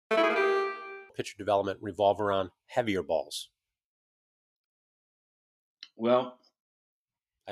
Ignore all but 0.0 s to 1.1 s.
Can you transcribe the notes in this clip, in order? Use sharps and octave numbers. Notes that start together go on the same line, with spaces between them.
A3
E4
G#4
A#3
G4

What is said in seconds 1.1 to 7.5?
pitcher development revolve around heavier balls? Well, I